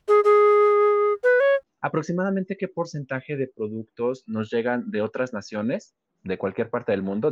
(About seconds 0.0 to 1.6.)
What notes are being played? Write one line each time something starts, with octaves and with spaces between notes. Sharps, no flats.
G#4
G#4
B4
C#5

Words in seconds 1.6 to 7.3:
aproximadamente qué porcentaje de productos nos llegan de otras naciones, de cualquier parte del mundo,